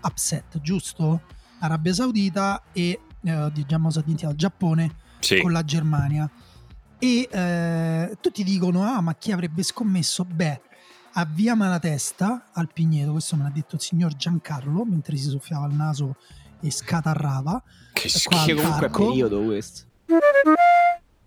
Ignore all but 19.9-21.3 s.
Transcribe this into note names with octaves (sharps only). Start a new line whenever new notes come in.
E4
D5
C#5
D#4
F5